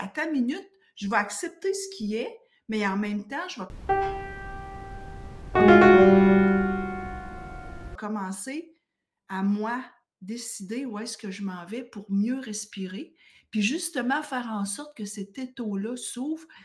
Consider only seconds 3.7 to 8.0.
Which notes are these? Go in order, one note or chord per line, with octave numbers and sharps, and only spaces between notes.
G4
G#3 F#4
F4
F#4
G3